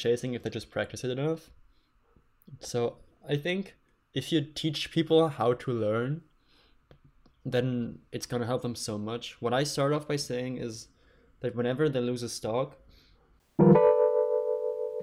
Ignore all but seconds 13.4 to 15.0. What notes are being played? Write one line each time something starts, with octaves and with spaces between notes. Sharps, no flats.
D#3 F3 G3 F4 A#4 B4
A4 B4 D5